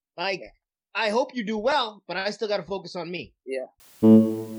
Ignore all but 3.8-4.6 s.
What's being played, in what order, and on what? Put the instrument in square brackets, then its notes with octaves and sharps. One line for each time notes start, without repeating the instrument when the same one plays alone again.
[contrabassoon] A2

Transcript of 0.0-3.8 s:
like I hope you do well, but I still got to focus on me. Yeah.